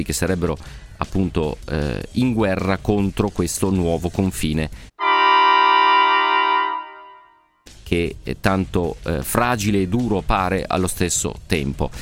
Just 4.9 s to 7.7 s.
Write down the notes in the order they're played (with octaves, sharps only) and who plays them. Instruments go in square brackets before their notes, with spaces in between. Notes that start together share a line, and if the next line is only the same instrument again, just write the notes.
[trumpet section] D#4 F4 G4 A#5 B5 D6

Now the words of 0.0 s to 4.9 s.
che sarebbero appunto eh, in guerra contro questo nuovo confine